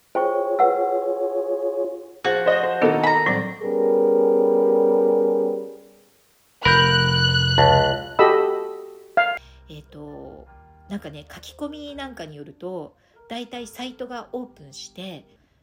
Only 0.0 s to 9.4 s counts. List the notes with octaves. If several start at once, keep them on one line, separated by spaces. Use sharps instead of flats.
F4 G#4 C5 C#5 G5 C#6
B4 F#5 E6
F3 F#4 G#4
C5 D#5
C5
B2 D#3 A#3 B3 D4 D#4 A4
A#5 B5
A2 F#3 G3 C4 D5
G3 B3 C#4 G#4 A#4
F1 A#4 B5 F#6 G6
C#2 A5
F#4 G4 A4 D#5 B5 E6
F5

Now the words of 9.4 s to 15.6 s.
えっ、ー、となんかね書き込みなんかによるとだいたいサイトがオープンして